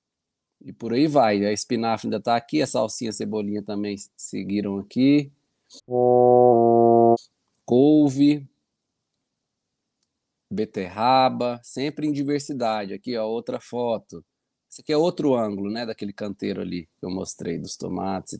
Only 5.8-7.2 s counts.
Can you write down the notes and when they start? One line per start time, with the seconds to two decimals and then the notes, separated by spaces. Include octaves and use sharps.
5.91 B2
6.52 A#2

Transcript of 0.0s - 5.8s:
e por aí vai. A espinafre ainda está aqui, a salsinha, a cebolinha também seguiram aqui.